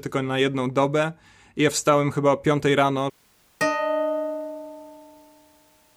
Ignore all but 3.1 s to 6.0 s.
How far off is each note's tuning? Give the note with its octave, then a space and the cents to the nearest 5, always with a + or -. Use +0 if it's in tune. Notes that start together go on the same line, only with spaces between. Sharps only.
D4 +20 D#5 +0